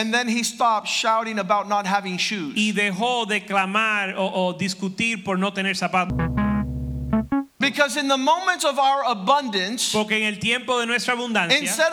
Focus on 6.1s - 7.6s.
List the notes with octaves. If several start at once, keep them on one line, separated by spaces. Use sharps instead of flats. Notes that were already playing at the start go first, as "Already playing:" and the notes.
Already playing: C#2 B2
E3
G#3
A3
C#4